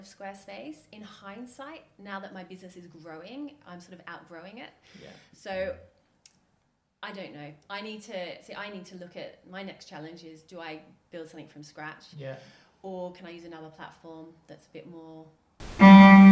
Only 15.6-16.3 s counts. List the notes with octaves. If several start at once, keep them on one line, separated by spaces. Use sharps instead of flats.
G3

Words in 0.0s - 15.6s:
Squarespace. In hindsight, now that my business is growing, I'm sort of outgrowing it. Yeah. So I don't know. I need to see. I need to look at my next challenge is: do I build something from scratch, Yeah. or can I use another platform that's a bit more